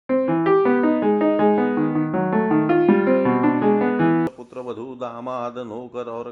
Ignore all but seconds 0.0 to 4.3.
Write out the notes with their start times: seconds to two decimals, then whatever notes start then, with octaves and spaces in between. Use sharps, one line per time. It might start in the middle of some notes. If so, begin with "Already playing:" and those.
0.09 C4
0.28 E3
0.46 G4
0.65 B3
0.83 D#4
1.02 G#3
1.21 D#4
1.39 G#3
1.58 B3
1.77 D#3
1.95 D#3
2.14 F#3
2.32 A3
2.51 D#3
2.69 F4
2.88 G3
3.07 C4
3.25 B2
3.43 D4
3.62 G#3
3.81 B3
3.99 E3